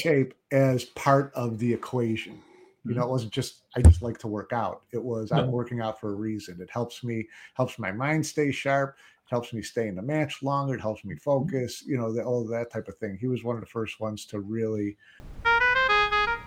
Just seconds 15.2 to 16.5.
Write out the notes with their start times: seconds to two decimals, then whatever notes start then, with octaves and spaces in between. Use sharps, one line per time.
15.45 A#4
15.60 B4
15.75 C5
15.89 G#4
16.12 G#4
16.27 A#4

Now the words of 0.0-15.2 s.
in shape as part of the equation. You know, it mm-hmm. wasn't just I just like to work out. It was no. I'm working out for a reason. It helps me, helps my mind stay sharp. It helps me stay in the match longer. It helps me mm-hmm. focus. You know, the, all that type of thing. He was one of the first ones to really,